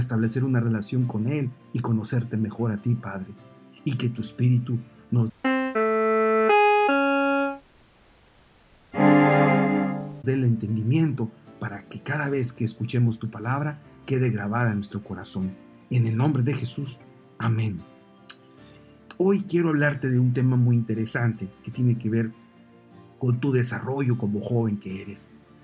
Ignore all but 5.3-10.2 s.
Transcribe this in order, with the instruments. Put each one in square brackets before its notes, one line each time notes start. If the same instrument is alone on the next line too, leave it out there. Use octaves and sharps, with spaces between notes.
[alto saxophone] C4
A3
G#4
C#4
[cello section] D3 G3 C4 D4 G#4 F5